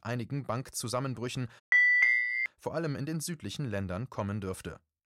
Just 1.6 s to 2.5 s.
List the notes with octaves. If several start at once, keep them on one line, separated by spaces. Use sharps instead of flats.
B6
C7